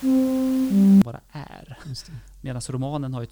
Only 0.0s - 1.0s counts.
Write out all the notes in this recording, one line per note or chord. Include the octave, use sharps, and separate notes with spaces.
C4
G3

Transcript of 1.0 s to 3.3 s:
bara är. Medan romanen har ett